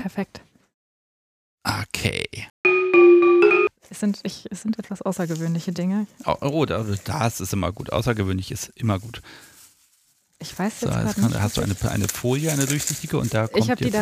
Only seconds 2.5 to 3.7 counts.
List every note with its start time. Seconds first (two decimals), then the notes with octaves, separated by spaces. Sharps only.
2.65 F#4
2.94 F4
3.22 F4
3.42 G#4
3.51 F#4